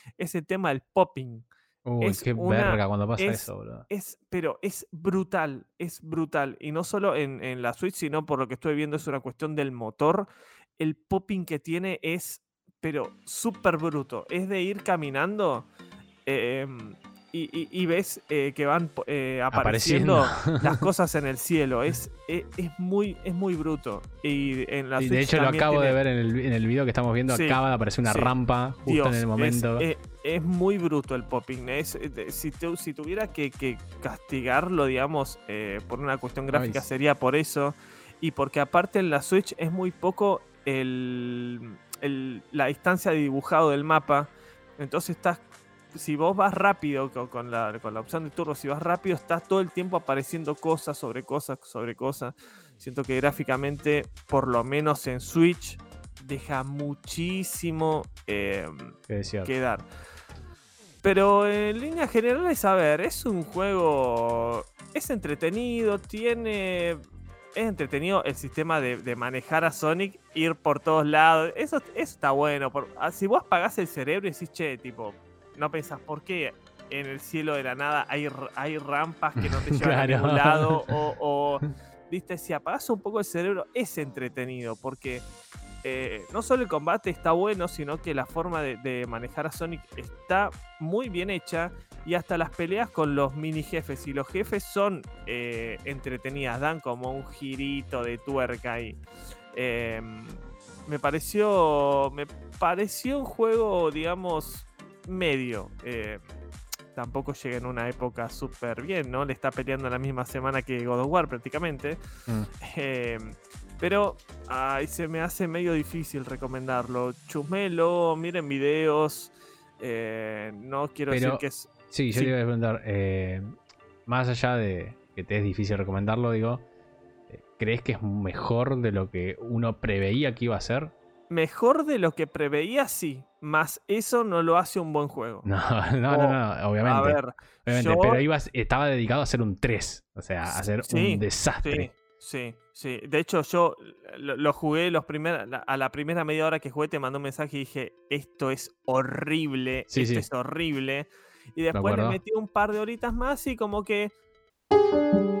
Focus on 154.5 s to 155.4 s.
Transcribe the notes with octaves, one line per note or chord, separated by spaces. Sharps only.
G4 G#4
D4
G3